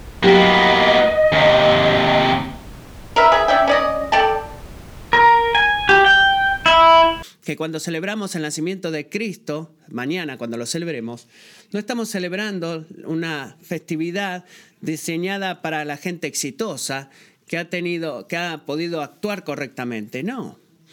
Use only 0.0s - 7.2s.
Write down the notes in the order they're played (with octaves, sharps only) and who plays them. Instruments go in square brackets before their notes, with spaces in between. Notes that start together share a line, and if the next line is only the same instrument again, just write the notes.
[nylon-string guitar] F#3 E4 G4 [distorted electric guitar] A#3 B3 [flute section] D#5
[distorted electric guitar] D#2 C3 [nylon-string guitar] C#4
[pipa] A#4 B4 E5
G#4 E5
C#4 D5 E5 G5
C#4 D5 D#5
A4 D5 G5 A5
[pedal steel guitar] A#4
G#5
G4
G5
E4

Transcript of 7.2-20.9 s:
que cuando celebramos el nacimiento de Cristo, mañana cuando lo celebremos, no estamos celebrando una festividad diseñada para la gente exitosa que ha tenido, que ha podido actuar correctamente. No.